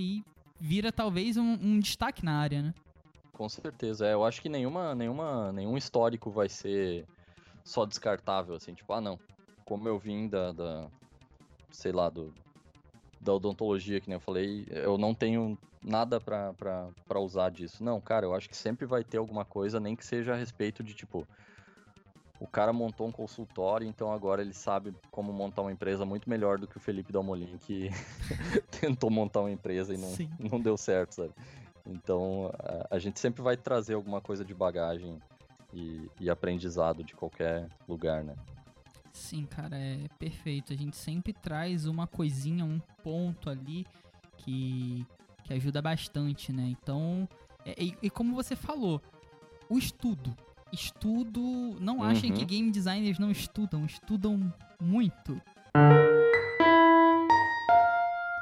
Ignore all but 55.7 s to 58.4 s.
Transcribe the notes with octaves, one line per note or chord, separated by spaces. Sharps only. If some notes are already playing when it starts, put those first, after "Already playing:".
D3
A#4
B6
E4
A#5
F5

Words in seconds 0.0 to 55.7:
E vira talvez um, um, destaque na área, né? Com certeza, é. Eu acho que nenhuma, nenhuma, nenhum histórico vai ser só descartável, assim, tipo, ah, não. Como eu vim da, da sei lá, do, da odontologia, que nem eu falei, eu não tenho nada para usar disso. Não, cara, eu acho que sempre vai ter alguma coisa, nem que seja a respeito de tipo. O cara montou um consultório, então agora ele sabe como montar uma empresa muito melhor do que o Felipe Dalmolin, que tentou montar uma empresa e não, não deu certo, sabe? Então a, a, gente sempre vai trazer alguma coisa de bagagem e, e aprendizado de qualquer lugar, né? Sim, cara, é perfeito. A gente sempre traz uma coisinha, um ponto ali que, que ajuda bastante, né? Então, é, e, e, como você falou, o estudo. Estudo. Não uhum. achem que game designers não estudam, estudam muito.